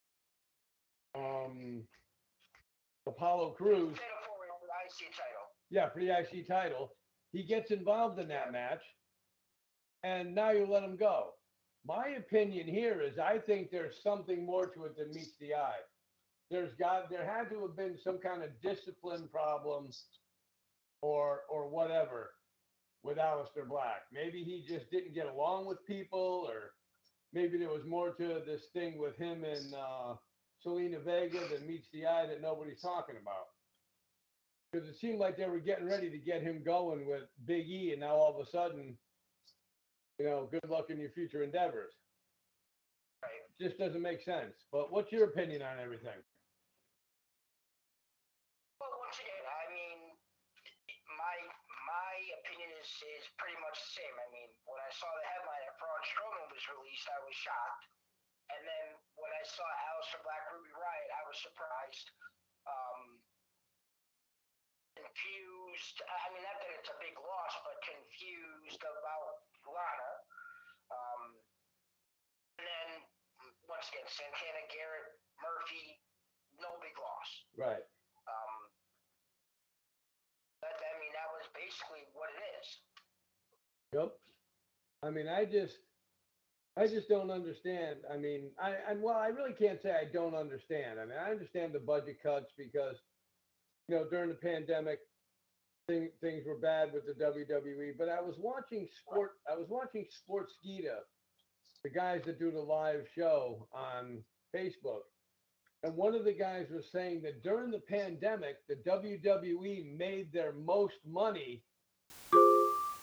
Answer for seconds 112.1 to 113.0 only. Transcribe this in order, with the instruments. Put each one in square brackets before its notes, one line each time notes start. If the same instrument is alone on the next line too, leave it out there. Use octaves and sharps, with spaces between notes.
[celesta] F4 G#4 C5 D6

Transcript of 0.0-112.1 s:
um, Apollo Crews. Yeah, for the IC title. He gets involved in that match, and now you let him go. My opinion here is I think there's something more to it than meets the eye. There's got there had to have been some kind of discipline problems or or whatever with Aleister Black. Maybe he just didn't get along with people, or maybe there was more to this thing with him and uh, Zelina Vega than meets the eye that nobody's talking about because it seemed like they were getting ready to get him going with Big E, and now all of a sudden, you know, good luck in your future endeavors. Right. Just doesn't make sense. But what's your opinion on everything? Well, once again, I mean, my my opinion is is pretty much the same. I mean, when I saw the headline that Braun Strowman was released, I was shocked, and then when I saw Aleister Black Ruby Riot, I was surprised. Um, confused. I mean, not that it's a big loss, but confused about Lana. Um, and then once again, Santana, Garrett, Murphy, no big loss. Right. Um, I mean, that was basically what it is. Yep. I mean, I just, I just don't understand. I mean, I, and well, I really can't say I don't understand. I mean, I understand the budget cuts because, you know, during the pandemic, thing, things were bad with the WWE. But I was watching sport. I was watching Sportskeeda, the guys that do the live show on Facebook, and one of the guys was saying that during the pandemic, the WWE made their most money